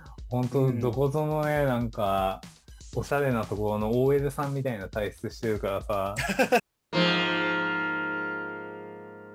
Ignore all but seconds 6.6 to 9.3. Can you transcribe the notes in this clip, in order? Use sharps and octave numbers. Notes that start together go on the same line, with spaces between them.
G#2 F3 A#3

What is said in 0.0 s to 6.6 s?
本当うんどこぞのね、なんか、おしゃれなところの OL さんみたいな体質してるからさ、